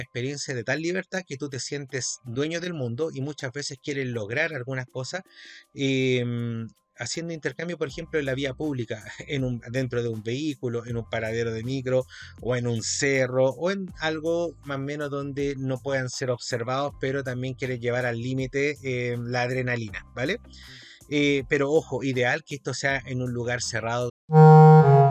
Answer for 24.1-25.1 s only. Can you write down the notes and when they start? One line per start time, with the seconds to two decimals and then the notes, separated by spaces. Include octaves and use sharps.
24.31 D#3
24.83 C#3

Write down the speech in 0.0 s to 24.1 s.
experiencia de tal libertad que tú te sientes dueño del mundo y muchas veces quieres lograr algunas cosas em, haciendo intercambio, por ejemplo, en la vía pública, en un, dentro de un vehículo, en un paradero de micro o en un cerro o en algo más o menos donde no puedan ser observados, pero también quieres llevar al límite em, la adrenalina, ¿vale? Eh, pero ojo, ideal que esto sea en un lugar cerrado